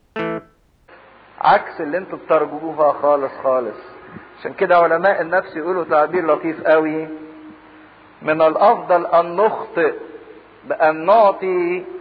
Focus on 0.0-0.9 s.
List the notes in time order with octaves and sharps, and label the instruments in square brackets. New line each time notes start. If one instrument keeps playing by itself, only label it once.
[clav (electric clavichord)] E3 A3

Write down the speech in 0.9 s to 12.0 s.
عكس اللي أنتوا بترجوها خالص خالص. عشان كده علماء النفس يقولوا تعبير لطيف قوي. من الأفضل أن نخطئ بأن نعطي